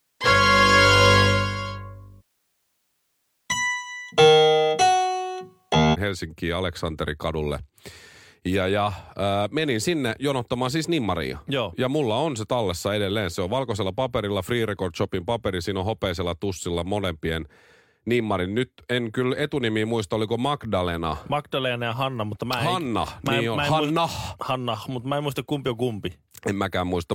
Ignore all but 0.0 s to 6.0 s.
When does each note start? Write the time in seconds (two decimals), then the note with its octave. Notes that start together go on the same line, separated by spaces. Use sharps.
0.24 G1 B4 C#5 C6 F6 G#6
3.50 B5
4.18 D#3
4.79 F#4
5.72 D#2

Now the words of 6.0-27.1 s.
Helsinkiin Aleksanterikadulle. Ja, ja öö, menin sinne jonottamaan siis nimmaria. Joo. Ja mulla on se tallessa edelleen. Se on valkoisella paperilla, Free Record Shopin paperi, siinä on hopeisella tussilla molempien nimmarin. Nyt en kyllä etunimi muista, oliko Magdalena. Magdalena ja Hanna, mutta mä en... Hanna, mä en, niin on. mä en Hanna. Muista, Hanna, mutta mä en muista kumpi on kumpi. En mäkään muista.